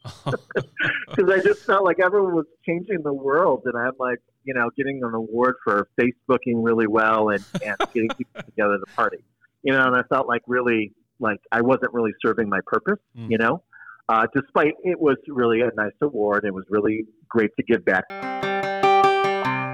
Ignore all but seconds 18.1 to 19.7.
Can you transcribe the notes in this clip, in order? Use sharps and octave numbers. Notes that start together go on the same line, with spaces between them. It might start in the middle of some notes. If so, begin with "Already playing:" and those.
Already playing: G3
C4
G3
G3
G4
G4
G3
C3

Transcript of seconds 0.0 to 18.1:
because I just felt like everyone was changing the world, and I'm like, you know, getting an award for Facebooking really well and, and getting people together to party, you know, and I felt like really like I wasn't really serving my purpose, mm. you know. Uh, despite it was really a nice award, it was really great to give back